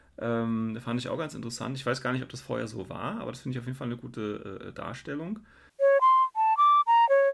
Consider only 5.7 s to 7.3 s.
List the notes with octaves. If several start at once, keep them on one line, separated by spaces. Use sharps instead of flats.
C#5
C6
A5
D6
A#5
C#5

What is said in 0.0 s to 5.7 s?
Ähm, fand ich auch ganz interessant. Ich weiß gar nicht, ob das vorher so war, aber das finde ich auf jeden Fall eine gute äh, Darstellung.